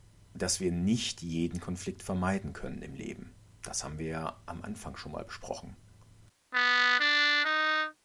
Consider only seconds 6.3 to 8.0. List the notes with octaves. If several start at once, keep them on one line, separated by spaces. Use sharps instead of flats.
B3
D4
D#4